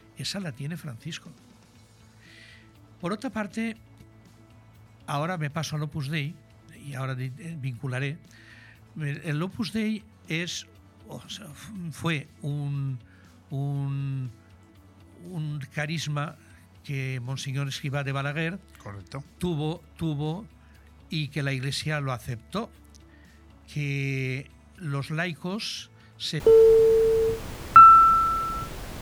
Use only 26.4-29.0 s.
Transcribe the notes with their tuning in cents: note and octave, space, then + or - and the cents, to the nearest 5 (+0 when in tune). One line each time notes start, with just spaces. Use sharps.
A4 +30
E6 +20